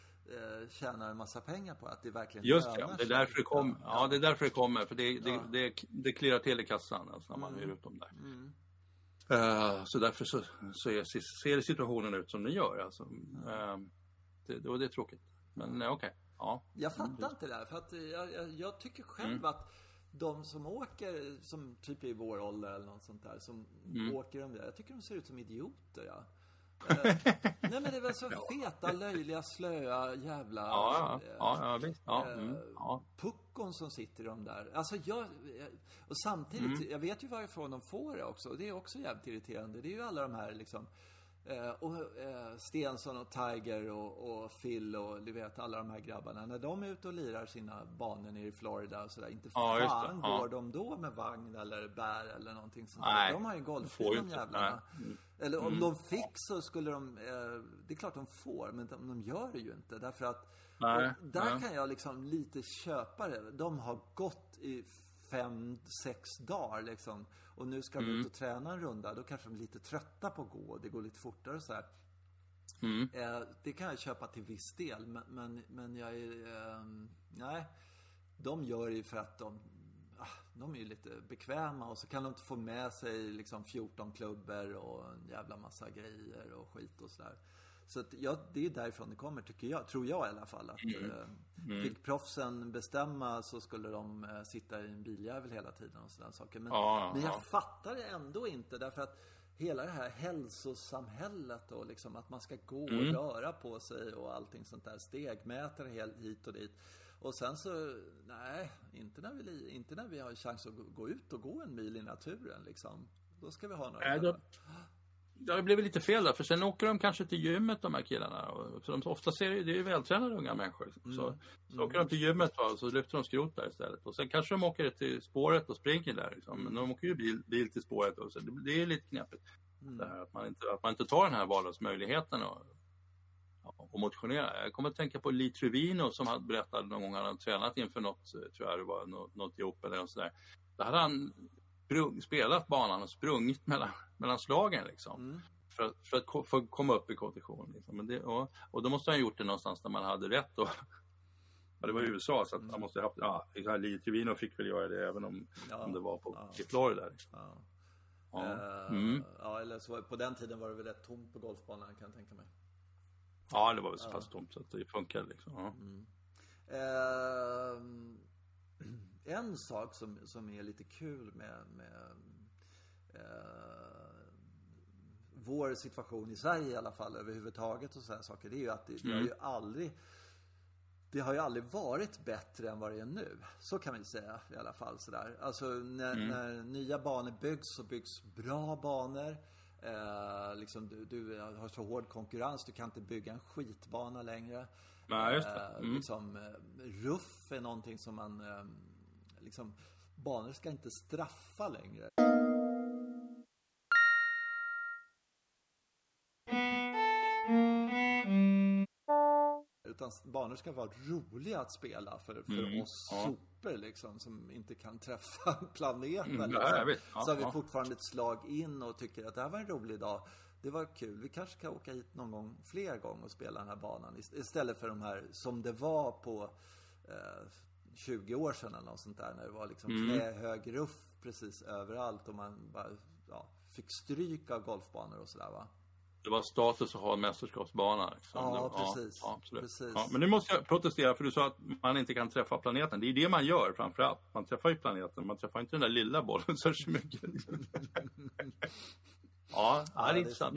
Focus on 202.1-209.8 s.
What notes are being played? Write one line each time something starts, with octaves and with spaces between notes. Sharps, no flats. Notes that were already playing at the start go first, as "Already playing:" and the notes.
A#3 B3 D#4 D#5 F5
F6 A#6
B3
A4
A#3
B3
G3
D4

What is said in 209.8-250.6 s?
Utan banor ska vara roliga att spela för, för mm, oss ja. sopor liksom. Som inte kan träffa planeten. Mm, liksom. ja, så har vi fortfarande ett slag in och tycker att det här var en rolig dag. Det var kul. Vi kanske kan åka hit någon gång, fler gånger och spela den här banan. Istället för de här, som det var på eh, 20 år sedan eller något sånt där. När det var liksom Mm. knähög ruff precis överallt och man bara ja, fick stryk av golfbanor och sådär va. Det var status att ha en mästerskapsbana. Liksom. Ja, precis. Ja, absolut. Precis. Ja, men nu måste jag protestera för du sa att man inte kan träffa planeten. Det är det man gör framförallt. Man träffar ju planeten, man träffar inte den där lilla bollen så mycket. ja, ja, det är intressant.